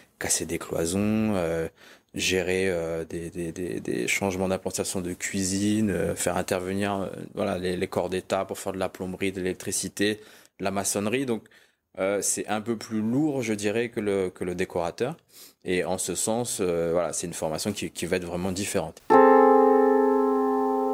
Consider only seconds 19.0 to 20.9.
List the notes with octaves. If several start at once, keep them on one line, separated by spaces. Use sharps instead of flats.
C4 G#4 A4